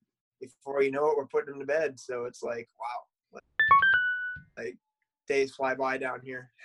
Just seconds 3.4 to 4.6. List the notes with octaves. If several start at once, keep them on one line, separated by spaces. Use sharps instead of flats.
A6
C#6
G6
F#6